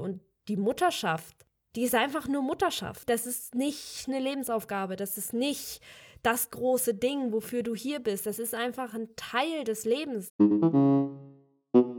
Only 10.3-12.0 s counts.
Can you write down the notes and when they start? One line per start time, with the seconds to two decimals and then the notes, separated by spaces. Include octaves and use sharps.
10.39 G#2
10.50 G#2
10.62 E3
10.73 C#3
11.74 B2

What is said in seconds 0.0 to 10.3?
Und die Mutterschaft, die ist einfach nur Mutterschaft. Das ist nicht eine Lebensaufgabe. Das ist nicht das große Ding, wofür du hier bist. Das ist einfach ein Teil des Lebens.